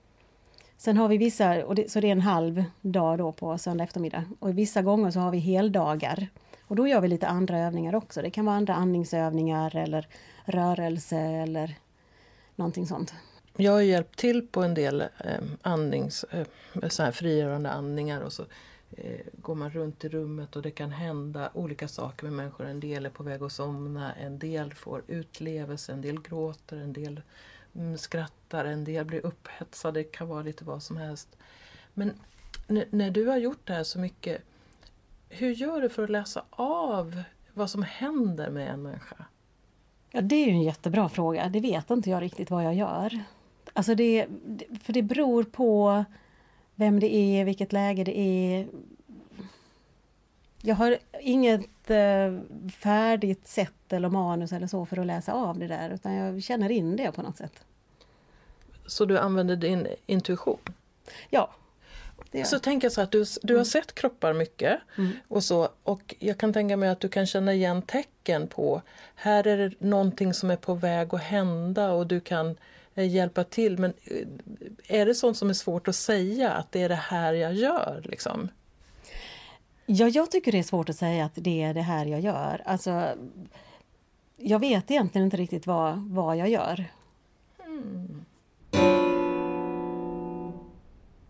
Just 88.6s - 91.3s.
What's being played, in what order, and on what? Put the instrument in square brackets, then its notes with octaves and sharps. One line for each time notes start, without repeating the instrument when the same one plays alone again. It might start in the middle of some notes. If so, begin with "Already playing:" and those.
[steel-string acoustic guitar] F3 F#3 B3 D4 B4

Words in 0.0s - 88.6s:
Sen har vi vissa, och det, så det är en halv dag då på söndag eftermiddag. Och vissa gånger så har vi heldagar. Och då gör vi lite andra övningar också. Det kan vara andra andningsövningar eller rörelse eller någonting sånt. Jag har hjälpt till på en del eh, andnings, eh, så här frigörande andningar och så eh, går man runt i rummet och det kan hända olika saker med människor. En del är på väg att somna, en del får utlevelse, en del gråter, en del Mm, skrattar, en del blir upphetsade. Det kan vara lite vad som helst. Men när du har gjort det här så mycket, hur gör du för att läsa av vad som händer med en människa? Ja, det är ju en jättebra fråga. Det vet inte jag riktigt vad jag gör. Alltså det, för det beror på vem det är, vilket läge det är. Jag har inget eh, färdigt sätt eller manus eller så för att läsa av det där utan jag känner in det på något sätt. Så du använder din intuition? Ja, Så tänker jag så att du, du har sett kroppar mycket Mm. och så och jag kan tänka mig att du kan känna igen tecken på här är det någonting som är på väg att hända och du kan eh, hjälpa till. Men eh, är det sånt som är svårt att säga att det är det här jag gör? Liksom? Ja, jag tycker det är svårt att säga att det är det här jag gör. Alltså, jag vet egentligen inte riktigt vad, vad jag gör.